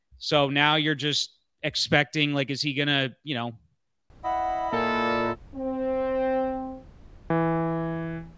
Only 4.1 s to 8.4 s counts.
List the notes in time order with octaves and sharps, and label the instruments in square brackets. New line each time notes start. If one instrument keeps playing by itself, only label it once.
[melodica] E4 D#5 B5 [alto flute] F#5
[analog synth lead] A#2 [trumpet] A4 [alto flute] A#4
[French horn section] C4
[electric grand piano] E3